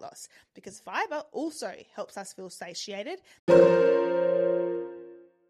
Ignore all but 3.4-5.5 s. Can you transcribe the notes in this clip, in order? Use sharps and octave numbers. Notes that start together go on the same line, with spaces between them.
F3 C#4 A#4 C5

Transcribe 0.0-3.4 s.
loss because fiber also helps us feel satiated